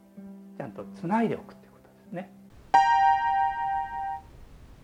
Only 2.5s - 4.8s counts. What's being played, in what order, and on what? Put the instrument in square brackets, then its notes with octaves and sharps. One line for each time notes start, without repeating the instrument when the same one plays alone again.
[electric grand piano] G5 A#5